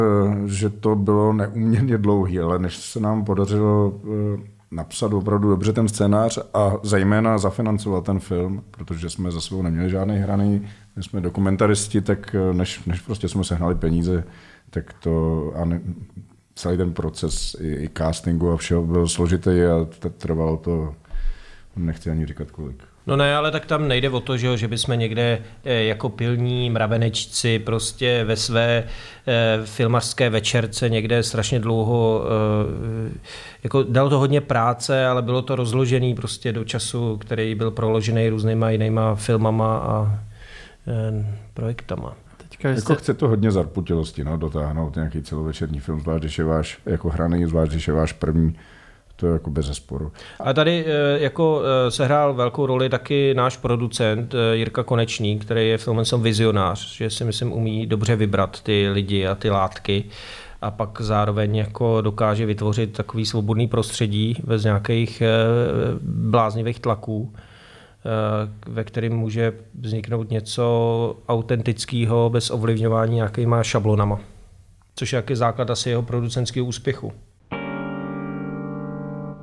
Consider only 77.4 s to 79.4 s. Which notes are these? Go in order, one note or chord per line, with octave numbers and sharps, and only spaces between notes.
D3 G3 A#3 C#4 A#4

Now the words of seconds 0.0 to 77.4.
že to bylo neuměrně dlouhý, ale než se nám podařilo napsat opravdu dobře ten scénář a zejména zafinancovat ten film, protože jsme za sebou neměli žádný hraný, my jsme dokumentaristi, tak než, než prostě jsme sehnali peníze, tak to a ne, celý ten proces i, i castingu a všeho byl složitý a trvalo to, nechci ani říkat kolik. No ne, ale tak tam nejde o to, že, že bychom někde eh, jako pilní mravenečci prostě ve své eh, filmařské večerce někde strašně dlouho, eh, jako dalo to hodně práce, ale bylo to rozložený prostě do času, který byl proložený různýma jinýma filmama a projektama. Teďka jako jste... chce to hodně zarputilosti, no, dotáhnout nějaký celovečerní film, zvlášť když je váš jako hraný, zvlášť když je váš první to je jako bez zesporu. A tady eh, jako eh, sehrál velkou roli taky náš producent eh, Jirka Konečný, který je filmem vizionář, že si myslím umí dobře vybrat ty lidi a ty látky a pak zároveň jako dokáže vytvořit takový svobodný prostředí bez nějakých bláznivých tlaků, ve kterém může vzniknout něco autentického bez ovlivňování nějakýma šablonama. Což je základ asi jeho producentského úspěchu.